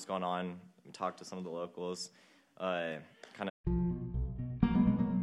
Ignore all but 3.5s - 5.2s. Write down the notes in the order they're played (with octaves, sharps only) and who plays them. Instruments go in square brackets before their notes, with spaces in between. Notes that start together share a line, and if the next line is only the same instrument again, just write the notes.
[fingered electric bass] B1 F3
B2
B1
B2
B1 F#3 A#3
G#3 B3
B2 G#3 B3
F#3 A#3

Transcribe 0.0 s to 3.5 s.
going on, we talked to some of the locals. Uh, kind